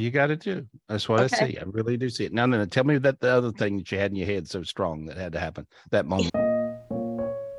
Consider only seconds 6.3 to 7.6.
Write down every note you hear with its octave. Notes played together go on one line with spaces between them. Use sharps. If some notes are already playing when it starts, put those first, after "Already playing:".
A#2 D#5
A#2 C#5
C#5